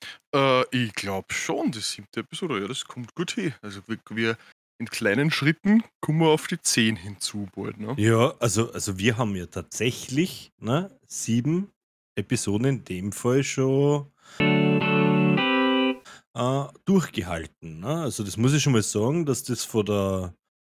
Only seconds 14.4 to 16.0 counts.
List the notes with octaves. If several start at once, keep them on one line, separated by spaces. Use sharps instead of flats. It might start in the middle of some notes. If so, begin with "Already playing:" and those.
Already playing: D3 F#3 A3 D4 A4
D3 F#3 A3 D4 A4
C4 G4 B4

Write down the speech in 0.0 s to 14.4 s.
Äh, ich glaube schon, die siebte Episode. Ja, das kommt gut hin. Also wir, wir in kleinen Schritten kommen wir auf die zehn hinzu bald. Ne? Ja, also, also wir haben ja tatsächlich ne, sieben Episoden in dem Fall schon